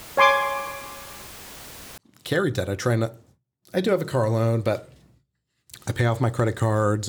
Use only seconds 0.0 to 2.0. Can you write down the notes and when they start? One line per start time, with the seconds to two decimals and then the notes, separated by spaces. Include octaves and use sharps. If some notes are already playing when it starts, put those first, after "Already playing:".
0.17 C#5 G#5 C6 D6